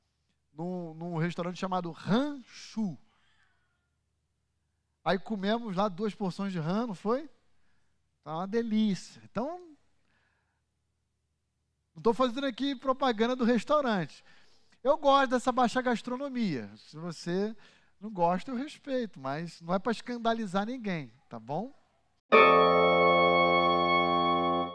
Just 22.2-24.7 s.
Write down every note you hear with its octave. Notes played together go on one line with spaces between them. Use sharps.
F2 F3 C4 A4 D5 D#5 C#6